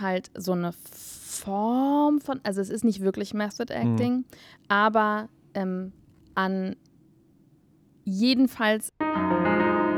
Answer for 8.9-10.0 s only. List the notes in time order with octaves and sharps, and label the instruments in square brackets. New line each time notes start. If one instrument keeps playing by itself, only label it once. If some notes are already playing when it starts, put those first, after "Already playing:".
[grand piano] D#4
F#2
F3
G#3
D#4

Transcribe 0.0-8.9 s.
halt so eine Form von, also es ist nicht wirklich Method Acting, aber ähm, an jedenfalls